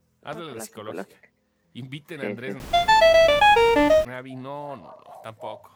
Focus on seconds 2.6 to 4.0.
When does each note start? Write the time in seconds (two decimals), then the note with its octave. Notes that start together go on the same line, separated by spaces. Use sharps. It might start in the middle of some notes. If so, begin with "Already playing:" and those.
2.73 F5
2.88 A5
3.01 E5
3.14 E5
3.28 D5
3.41 G#5
3.56 A#4
3.76 D4
3.90 D#5